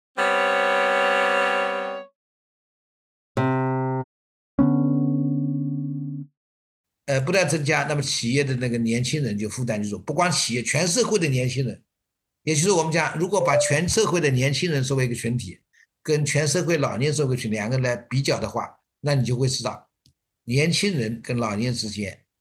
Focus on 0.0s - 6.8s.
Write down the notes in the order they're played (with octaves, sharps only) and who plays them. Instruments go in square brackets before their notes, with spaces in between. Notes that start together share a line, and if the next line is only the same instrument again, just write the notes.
[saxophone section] G3 B3 C4 C#5
[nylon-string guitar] C3
[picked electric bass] D3 F#3 B3 C#4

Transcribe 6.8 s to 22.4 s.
呃，不断增加，那么企业的那个年轻人就负担就重。不光企业，全社会的年轻人，也就是我们讲，如果把全社会的年轻人作为一个群体，跟全社会老年社会群两个来比较的话，那你就会知道，年轻人跟老年之间，